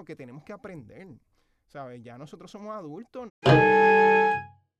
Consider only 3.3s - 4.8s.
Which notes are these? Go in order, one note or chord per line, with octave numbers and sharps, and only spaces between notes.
C3 D#3 G3 A4 G#5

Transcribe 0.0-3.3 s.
que tenemos que aprender. ¿sabes? Ya nosotros somos adultos,